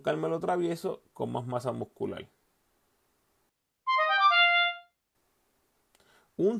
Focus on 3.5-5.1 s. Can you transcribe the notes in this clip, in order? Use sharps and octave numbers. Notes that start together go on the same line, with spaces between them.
C6
D#5
G5
D6
F5